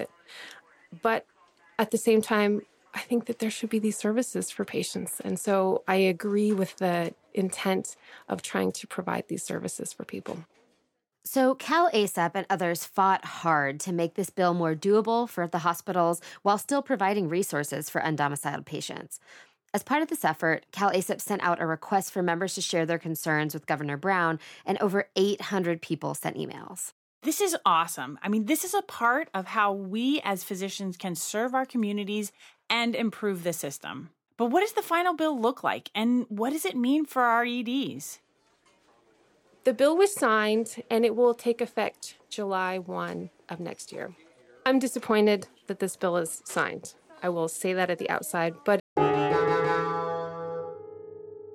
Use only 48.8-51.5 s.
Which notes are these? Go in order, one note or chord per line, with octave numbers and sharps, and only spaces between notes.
D3 G#4
D3
E3 A4
E3
E3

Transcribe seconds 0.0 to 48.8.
it. But at the same time, I think that there should be these services for patients. And so I agree with the intent of trying to provide these services for people. So, Cal ACEP and others fought hard to make this bill more doable for the hospitals while still providing resources for undomiciled patients. As part of this effort, Cal ACEP sent out a request for members to share their concerns with Governor Brown, and over 800 people sent emails. This is awesome. I mean, this is a part of how we as physicians can serve our communities and improve the system. But what does the final bill look like, and what does it mean for our EDs? The bill was signed and it will take effect July 1 of next year. I'm disappointed that this bill is signed. I will say that at the outside, but